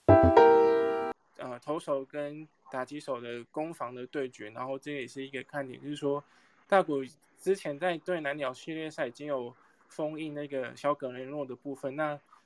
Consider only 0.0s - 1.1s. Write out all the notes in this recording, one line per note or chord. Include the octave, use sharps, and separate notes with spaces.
G2 E4 G4
F2
G4 A#4